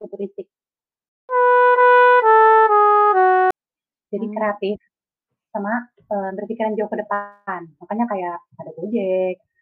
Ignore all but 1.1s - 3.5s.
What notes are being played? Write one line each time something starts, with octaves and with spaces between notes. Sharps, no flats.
B4
B4
A4
G#4
F#4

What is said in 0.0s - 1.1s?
futuristik